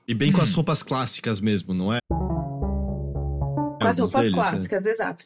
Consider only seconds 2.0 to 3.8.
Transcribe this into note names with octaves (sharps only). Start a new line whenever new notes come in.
C#2 E3
F#3
E3
C#3
C#2 G3
C#2
C#2
C#3
D4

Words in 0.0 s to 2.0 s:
E bem com as roupas clássicas mesmo, não é?